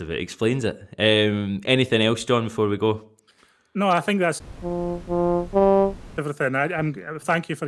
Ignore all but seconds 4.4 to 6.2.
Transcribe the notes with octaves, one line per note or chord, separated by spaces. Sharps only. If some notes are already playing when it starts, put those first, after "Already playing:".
F3
F3
G3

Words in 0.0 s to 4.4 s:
about explains it. Um, anything else, John, before we go? No, I think that's